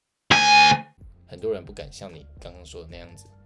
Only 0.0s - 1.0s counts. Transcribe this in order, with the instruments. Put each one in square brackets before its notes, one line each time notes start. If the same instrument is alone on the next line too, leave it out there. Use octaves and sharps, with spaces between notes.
[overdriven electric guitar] D2 G#5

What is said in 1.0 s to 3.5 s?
很多人不敢像你刚刚说的那样子，